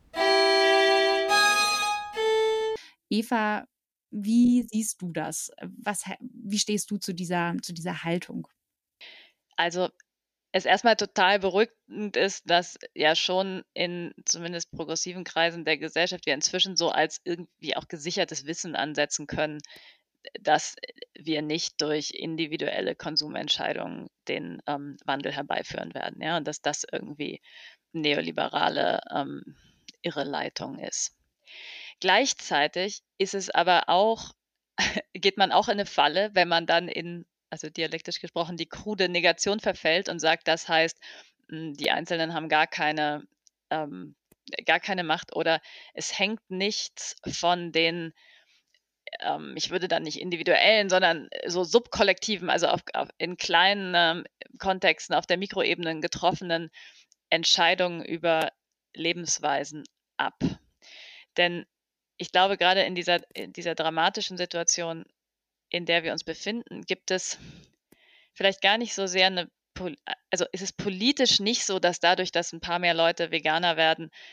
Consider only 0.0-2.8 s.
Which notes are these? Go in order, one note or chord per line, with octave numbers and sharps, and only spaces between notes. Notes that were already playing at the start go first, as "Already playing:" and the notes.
E4 G4
G#5 D#6
A4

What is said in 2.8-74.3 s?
Eva, wie siehst du das? Was, wie stehst du zu dieser, zu dieser Haltung? Also es erstmal total beruhigend ist, dass ja schon in zumindest progressiven Kreisen der Gesellschaft wir inzwischen so als irgendwie auch gesichertes Wissen ansetzen können, dass wir nicht durch individuelle Konsumentscheidungen den ähm, Wandel herbeiführen werden, ja, und dass das irgendwie neoliberale ähm, Irreleitung ist. Gleichzeitig ist es aber auch, geht man auch in eine Falle, wenn man dann in also dialektisch gesprochen, die krude Negation verfällt und sagt, das heißt, hm, die Einzelnen haben gar keine, ähm, gar keine Macht oder es hängt nichts von den, ähm, ich würde dann nicht individuellen, sondern so subkollektiven, also auf, auf, in kleinen ähm, Kontexten auf der Mikroebene getroffenen Entscheidungen über Lebensweisen ab. Denn ich glaube, gerade in dieser, in dieser dramatischen Situation in der wir uns befinden, gibt es vielleicht gar nicht so sehr eine, also ist es politisch nicht so, dass dadurch, dass ein paar mehr Leute Veganer werden,